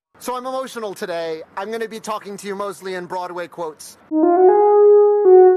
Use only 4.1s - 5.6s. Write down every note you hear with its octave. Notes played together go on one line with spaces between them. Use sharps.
D#4
F4
F#4
G#4
F#4